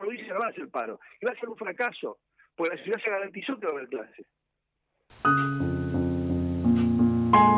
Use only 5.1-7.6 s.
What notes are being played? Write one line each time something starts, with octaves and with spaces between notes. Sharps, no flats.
C#3 D#6 F#6
F2
F2
F2
A#2
A#2
G#3 G#5 C6